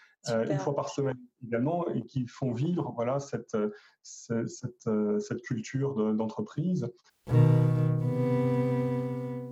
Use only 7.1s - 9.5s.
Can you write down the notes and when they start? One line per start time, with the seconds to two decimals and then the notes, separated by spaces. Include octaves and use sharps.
7.28 B2 D#3
8.03 C3 B3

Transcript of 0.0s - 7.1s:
euh, une fois par semaine également, et qui font vivre voilà cette cette, euh, cette culture d'entreprise.